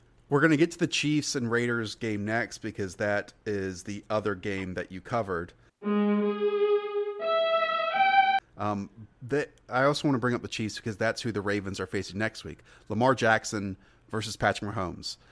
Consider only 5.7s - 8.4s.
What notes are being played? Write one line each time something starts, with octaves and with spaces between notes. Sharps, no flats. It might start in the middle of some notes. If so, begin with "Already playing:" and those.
G#3
G#4
E5
G5